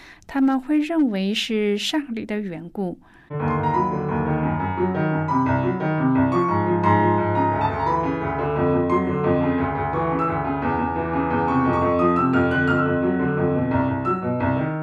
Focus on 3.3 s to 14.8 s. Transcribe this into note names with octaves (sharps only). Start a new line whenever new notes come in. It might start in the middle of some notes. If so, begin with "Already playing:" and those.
Already playing: D3
D#2
C6
D#2
A#5
F#3 B5
D3
D#2
D#3
F#2
F#2
F#3
D#3
F#2
C3 B5
C2
F#3
D#3
C3
C2
F3 C#6
G#2
F3
G#2 C6
F3
G#2
C#3 A#5
D2
A5
D2
A#5
E3 B5
C#3
D2
D3
F2
F2
F#3 C6
D3
F2
C#3
D2
D2
E3 C#6
C#3
E6
D2
C#3
E2
E2
E3
C#3
E2
C3 C#6
F2
C#6
F2
F3 D#6
C3 E6
F2 F6
D3 F#6
F2 F6
E6
F2
F#3
D3
F2
B2
C2
C2
F#3 E6
B2
C2
D#3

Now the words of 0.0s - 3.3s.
他们会认为是上帝的缘故。